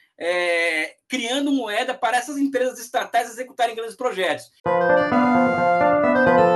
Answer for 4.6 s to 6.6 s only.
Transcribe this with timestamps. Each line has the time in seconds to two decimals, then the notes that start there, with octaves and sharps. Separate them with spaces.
4.66 F3 B4
4.81 C5
4.89 D4
4.96 D5
5.12 B3 F5
5.35 F3
5.58 F3
5.81 D4
6.03 B3 E5
6.15 C5
6.26 F3 B4
6.38 A4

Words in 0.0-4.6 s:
é, criando moeda para essas empresas estatais executarem grandes projetos.